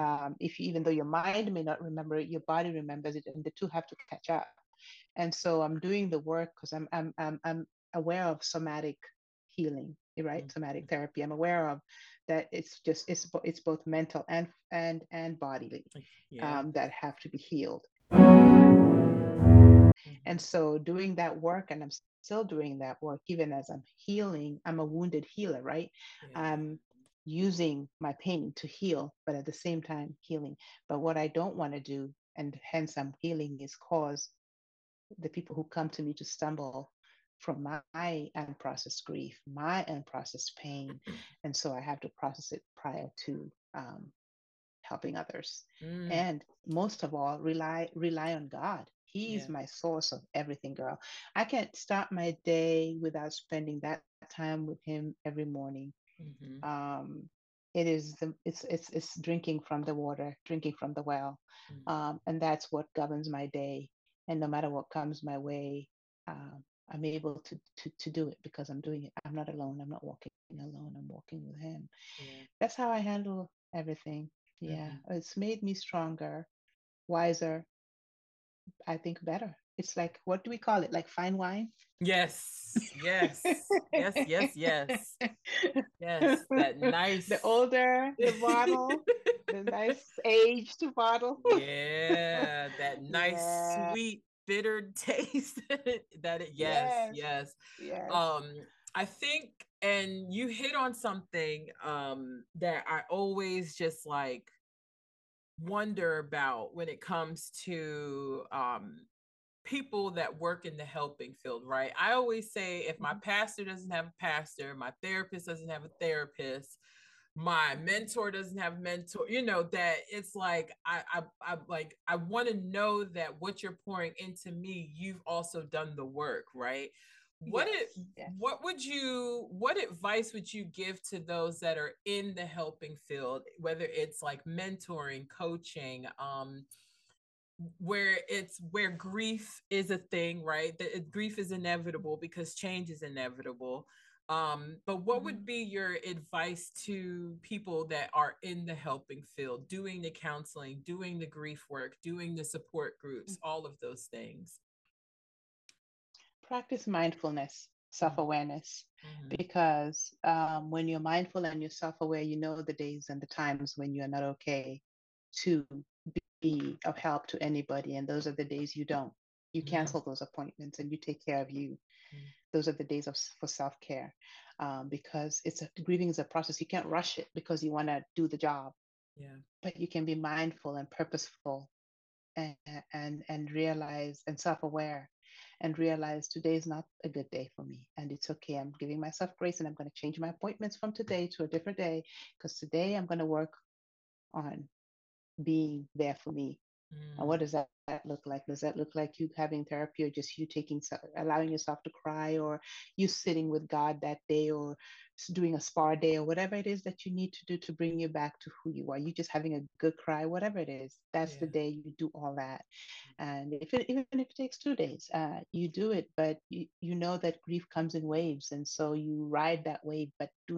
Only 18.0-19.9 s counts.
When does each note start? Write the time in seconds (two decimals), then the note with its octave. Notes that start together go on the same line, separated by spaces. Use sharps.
18.14 F#3 G#3 B3 C#4
18.69 A#2 E3
19.39 E2 G#2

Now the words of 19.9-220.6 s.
Mhm. And so doing that work, and I'm still doing that work, even as I'm healing, I'm a wounded healer, right? Yeah. I'm using my pain to heal, but at the same time healing. But what I don't want to do, and hence I'm healing, is cause the people who come to me to stumble from my unprocessed grief, my unprocessed pain. And so I have to process it prior to um, helping others Mm. and most of all rely rely on god he's Yeah. my source of everything girl i can't start my day without spending that time with him every morning Mhm. um it is the it's it's it's drinking from the water drinking from the well Mhm. um and that's what governs my day and no matter what comes my way um i'm able to to to do it because i'm doing it i'm not alone i'm not walking alone i'm walking with him Yeah. that's how I handle everything. Yeah, mm-hmm. it's made me stronger, wiser, I think better. It's like, what do we call it? Like fine wine? Yes. Yes. yes. Yes. Yes. Yes. That nice. The older the bottle, the nice aged bottle. yeah. That nice, Yeah. sweet, bitter taste. that it. Yes. Yes. Yes. Yes. um i think and you hit on something um that i always just like wonder about when it comes to um people that work in the helping field right i always say if my Mhm. pastor doesn't have a pastor my therapist doesn't have a therapist my mentor doesn't have mentor you know that it's like i i, I like i want to know that what you're pouring into me you've also done the work right? What it Yes, yes. what would you what advice would you give to those that are in the helping field whether it's like mentoring coaching um where it's where grief is a thing right? That grief is inevitable because change is inevitable um but what would Mhm. be your advice to people that are in the helping field doing the counseling doing the grief work doing the support groups all of those things Practice mindfulness, self awareness. Mhm. because um, when you're mindful and you're self-aware you know the days and the times when you're not okay to be of help to anybody and those are the days you don't You cancel those appointments and you take care of you. Those are the days of for self care, um, because it's a grieving is a process. You can't rush it because you want to do the job. Yeah. But you can be mindful and purposeful, and and and realize and self aware and realize today is not a good day for me and it's okay i'm giving myself grace and i'm going to change my appointments from today to a different day because today i'm going to work on being there for me mm. and what does that look like? Does that look like you having therapy or just you taking allowing yourself to cry or you sitting with god that day or doing a spa day or whatever it is that you need to do to bring you back to who you are? You just having a good cry whatever it is that's yeah. the day you do all that. And if it, even if it takes two days uh, you do it but you, you know that grief comes in waves and so you ride that wave but do